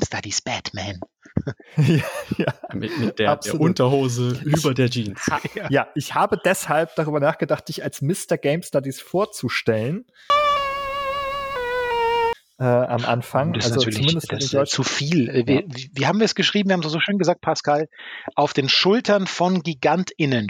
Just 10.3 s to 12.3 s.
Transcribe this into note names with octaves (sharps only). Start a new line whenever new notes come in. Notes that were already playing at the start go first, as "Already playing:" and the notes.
Already playing: D5
C#5
B4
A#4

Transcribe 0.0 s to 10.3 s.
Studies Batman. ja, ja, mit, mit der, der, Unterhose über der Jeans. ja. ja, ich habe deshalb darüber nachgedacht, dich als Mr. Game Studies vorzustellen